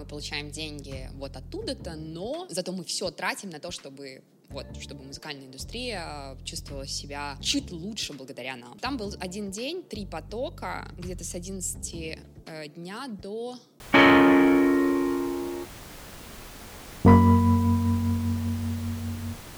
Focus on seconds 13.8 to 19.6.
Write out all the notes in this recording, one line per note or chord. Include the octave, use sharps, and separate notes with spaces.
C#4 F4 A4 A#4 C#5 D#5
F#2 A#3 B5